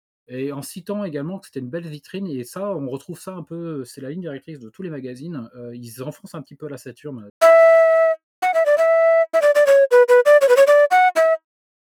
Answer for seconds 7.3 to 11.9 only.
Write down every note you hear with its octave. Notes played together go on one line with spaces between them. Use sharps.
E5
F#5
E5
D5
E5
E5
D5
D5
C#5
B4
B4
D5
C#5
B4
C#5
D5
F#5
E5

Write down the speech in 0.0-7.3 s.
Et en citant également que c'était une belle vitrine, et ça, on retrouve ça un peu, c'est la ligne directrice de tous les magazines. euh, ils enfoncent un petit peu la Saturn.